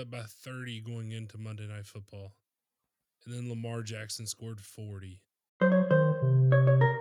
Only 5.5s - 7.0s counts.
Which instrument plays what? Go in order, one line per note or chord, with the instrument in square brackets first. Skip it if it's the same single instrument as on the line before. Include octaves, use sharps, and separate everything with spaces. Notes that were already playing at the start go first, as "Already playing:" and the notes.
[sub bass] F#3 [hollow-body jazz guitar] C5
[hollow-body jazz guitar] C#5
[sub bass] D#3 [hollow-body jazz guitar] C5
[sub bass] C3
[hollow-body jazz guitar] C#5
C#5
A#4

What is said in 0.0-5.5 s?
up by 30 going into Monday Night Football. And then Lamar Jackson scored 40.